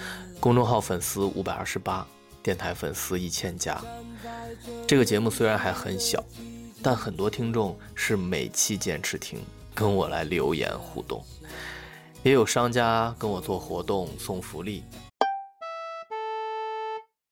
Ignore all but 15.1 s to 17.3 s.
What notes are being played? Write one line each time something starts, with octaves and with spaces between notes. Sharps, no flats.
G5
E5
A4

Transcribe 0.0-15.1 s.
公众号粉丝五百二十八，电台粉丝一千加。这个节目虽然还很小，但很多听众是每期坚持听，跟我来留言互动，也有商家跟我做活动送福利，